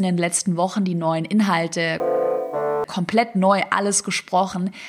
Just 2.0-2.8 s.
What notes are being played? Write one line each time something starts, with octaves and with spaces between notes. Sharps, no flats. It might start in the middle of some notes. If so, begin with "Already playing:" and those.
Already playing: D3 F3 B3 E4
D3 A3 D4